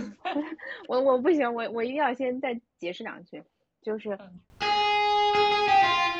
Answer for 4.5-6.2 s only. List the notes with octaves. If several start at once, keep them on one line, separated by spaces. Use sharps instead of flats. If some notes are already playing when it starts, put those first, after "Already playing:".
G#4
G#4
G#4
G4
F4